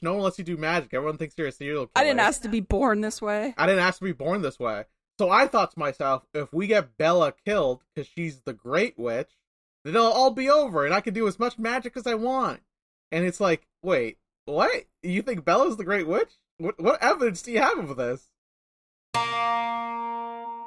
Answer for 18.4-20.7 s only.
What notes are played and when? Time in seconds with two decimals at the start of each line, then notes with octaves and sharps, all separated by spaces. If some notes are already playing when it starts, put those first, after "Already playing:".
19.14 A#3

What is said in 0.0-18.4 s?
No one lets you do magic. Everyone thinks you're a serial killer. I didn't ask to be born this way. I didn't ask to be born this way. So I thought to myself, if we get Bella killed because she's the great witch, then it'll all be over, and I can do as much magic as I want. And it's like, wait, what? You think Bella's the Great Witch? What, what evidence do you have of this?